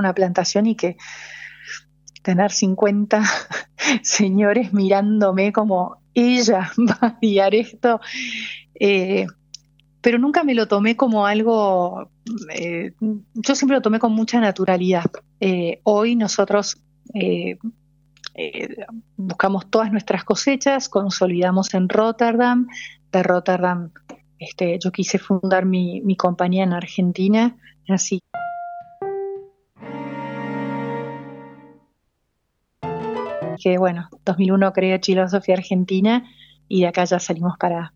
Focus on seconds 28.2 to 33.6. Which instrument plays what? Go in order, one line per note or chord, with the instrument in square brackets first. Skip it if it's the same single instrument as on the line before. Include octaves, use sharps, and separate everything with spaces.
[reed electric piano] F5
G4
[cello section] C#3 G#3 A#3 C#4 D4 A#4
[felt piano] E2 A4 F5 A5
A#3 A4 A5
G#4 B4 B5 D6
D5 E5
E3 F#4 D#5